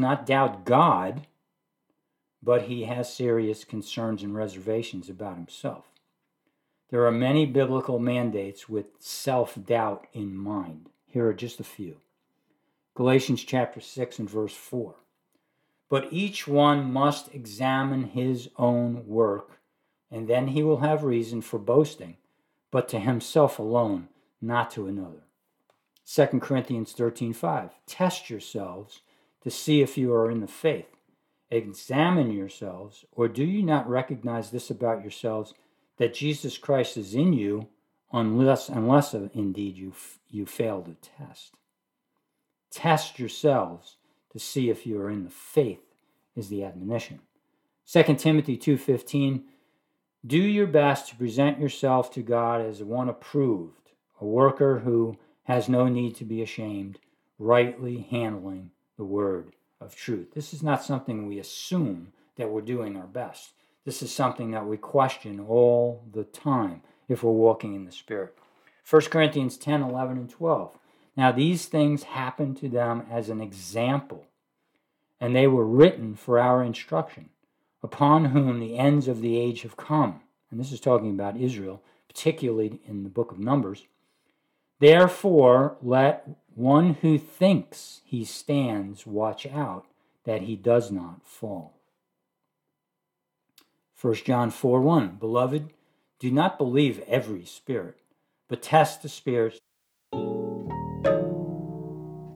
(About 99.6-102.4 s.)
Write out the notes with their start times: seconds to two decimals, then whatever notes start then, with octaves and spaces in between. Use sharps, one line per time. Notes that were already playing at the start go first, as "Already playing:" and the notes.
100.13 A#2 G3 C#4 G#4 A4
100.66 D#1 A#5
101.05 B1 D#3 F3 F4 A4 C#5 D#5 D#6